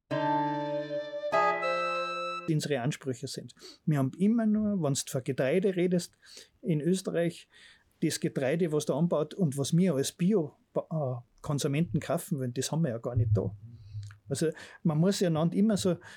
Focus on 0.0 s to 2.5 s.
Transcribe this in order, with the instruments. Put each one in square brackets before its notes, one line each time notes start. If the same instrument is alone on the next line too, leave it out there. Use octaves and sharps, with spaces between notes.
[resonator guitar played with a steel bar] D3 D#4 [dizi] D5
[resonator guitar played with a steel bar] F3 E5 G#5 [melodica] G#4
[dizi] C5 [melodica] E6